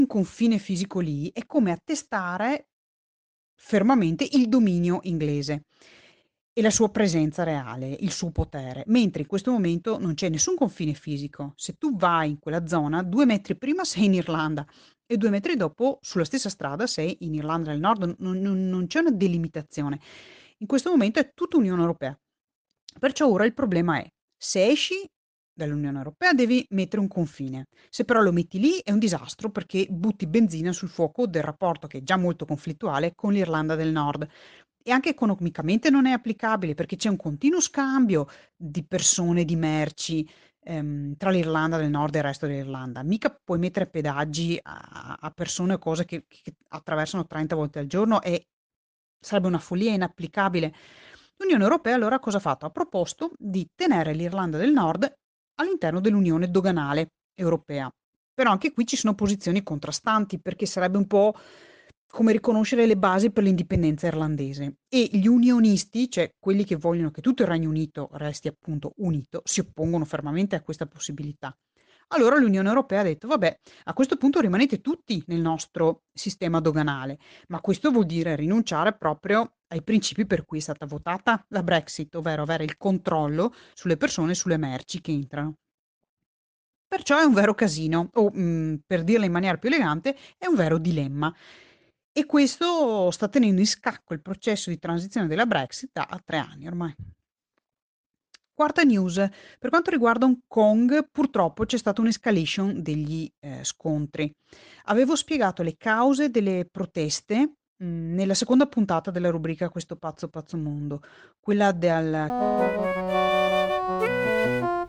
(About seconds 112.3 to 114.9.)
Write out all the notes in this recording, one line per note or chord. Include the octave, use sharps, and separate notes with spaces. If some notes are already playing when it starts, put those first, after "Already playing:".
Already playing: B3
G#3
F#3 B4
F#3
C#5
F#3
D5
F#4
F#3
F#4
F#4
F#3
A4
B2 B4
A3
B2
F4